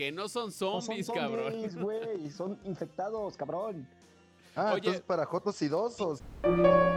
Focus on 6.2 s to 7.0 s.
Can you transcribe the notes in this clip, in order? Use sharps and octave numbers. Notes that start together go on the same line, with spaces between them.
F3 D5
C#5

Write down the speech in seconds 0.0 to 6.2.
Que no son No son zombies, cabrón. zombies, güey. Son infectados, cabrón. Ah, Oye. entonces para jotos idosos.